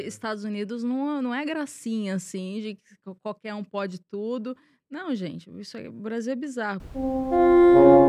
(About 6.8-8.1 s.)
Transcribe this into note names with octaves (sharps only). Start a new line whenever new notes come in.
C4
F4
C#3